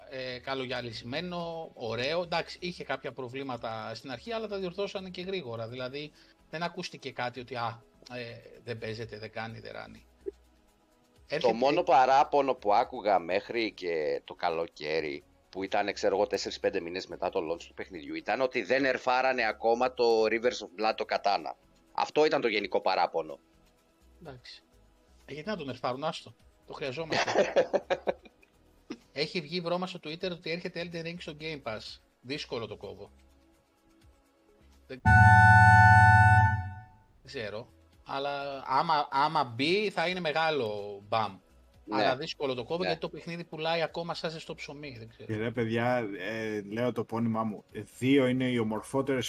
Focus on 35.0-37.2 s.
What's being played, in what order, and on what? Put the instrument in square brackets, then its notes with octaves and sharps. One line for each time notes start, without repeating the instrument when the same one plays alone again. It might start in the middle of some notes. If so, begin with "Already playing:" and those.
[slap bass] F#2 A2 G#3 [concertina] F#5 A5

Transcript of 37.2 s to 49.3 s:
ξέρω. Αλλά άμα, άμα μπει θα είναι μεγάλο μπαμ. Ναι. Αλλά δύσκολο το κόβω Ναι. γιατί το παιχνίδι πουλάει ακόμα σαν ζεστό ψωμί. Δεν ξέρω. Και ρε παιδιά, ε, λέω το πόνημά μου. Ε, Δύο είναι οι ομορφότερες